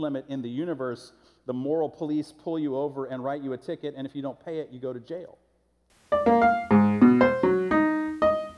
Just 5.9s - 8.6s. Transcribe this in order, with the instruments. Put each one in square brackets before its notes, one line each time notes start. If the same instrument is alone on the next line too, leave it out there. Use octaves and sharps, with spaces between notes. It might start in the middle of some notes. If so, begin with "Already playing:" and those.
[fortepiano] D5
A#3
F5
G#2
B2
C5
F#3
D#4
D#5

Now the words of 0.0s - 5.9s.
limit in the universe, the moral police pull you over and write you a ticket, and if you don't pay it, you go to jail.